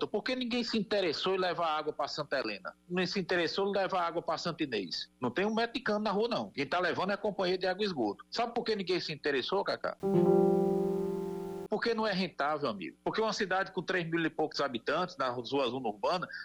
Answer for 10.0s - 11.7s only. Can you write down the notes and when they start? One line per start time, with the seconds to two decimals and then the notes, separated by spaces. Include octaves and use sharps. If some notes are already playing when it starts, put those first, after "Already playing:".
10.03 G3
10.14 F3
10.26 G3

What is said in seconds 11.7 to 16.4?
Porque não é rentável, amigo. Porque uma cidade com 3 mil e poucos habitantes, na sua zona urbana,